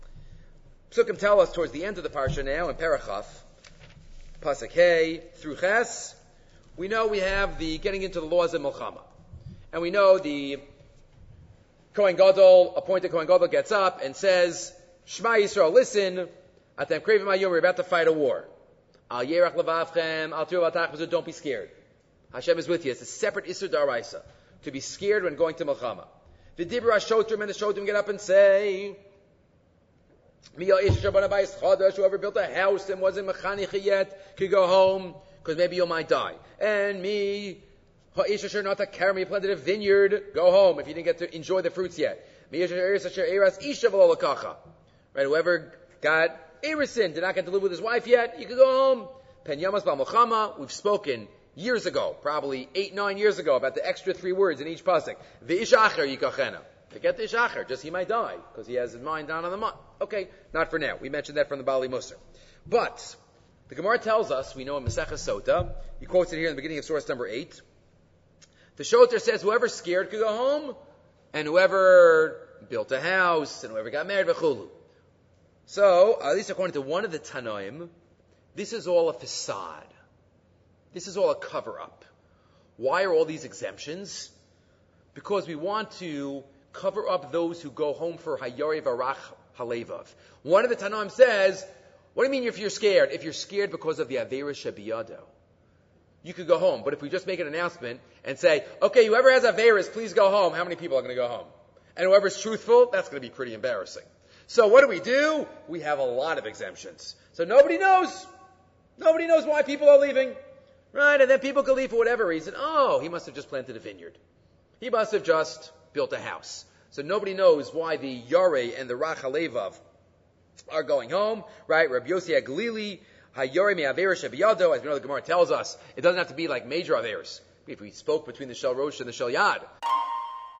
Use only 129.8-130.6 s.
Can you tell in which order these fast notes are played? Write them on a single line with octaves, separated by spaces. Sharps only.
A#5 C#6 C6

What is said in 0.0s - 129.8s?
Psukim tell us towards the end of the Parsha now, in Parachaf, Pasuk Hey, through Ches, we know we have the getting into the laws of Milchama. And we know the Kohen Gadol, appointed Kohen Gadol gets up and says, Shema Yisrael, listen, Atem Krevim Ayom, we're about to fight a war. Al Yerach Levavchem, Al Tir don't be scared. Hashem is with you. It's a separate Isur Daraisa. To be scared when going to Melchama. The Dibra Shotrim and the Shotrim get up and say, Whoever built a house and wasn't mechanich yet could go home because maybe you might die. And me, Ha'isha not carry me planted a vineyard, go home if you didn't get to enjoy the fruits yet. Right, whoever got Erisin, did not get to live with his wife yet, you could go home. Pen Yamas Bal we've spoken years ago, probably eight, nine years ago, about the extra three words in each pasuk. V'ishacher yikachena. Forget the ishacher, just he might die, because he has his mind down on the month. Okay, not for now. We mentioned that from the Bali Musar. But, the Gemara tells us, we know in Masechah Sota, he quotes it here in the beginning of source number 8, the Shoter says whoever's scared could go home, and whoever built a house, and whoever got married, v'chulu. So, at least according to one of the Tanoim, this is all a facade. This is all a cover-up. Why are all these exemptions? Because we want to cover up those who go home for Hayari Varach Halevav. One of the Tanoim says, what do you mean if you're scared? If you're scared because of the Avera Shabiyado you could go home. But if we just make an announcement and say, okay, whoever has Averis, please go home, how many people are going to go home? And whoever's truthful, that's going to be pretty embarrassing. So what do we do? We have a lot of exemptions. So nobody knows. Nobody knows why people are leaving. Right? And then people can leave for whatever reason. Oh, he must have just planted a vineyard. He must have just built a house. So nobody knows why the Yare and the Rachalevav are going home, right? Rabbi Yossi Aglili Hayori me averis shabiyado, as we know the Gemara tells us, it doesn't have to be like major averis. If we spoke between the shel rosh and the shel yad,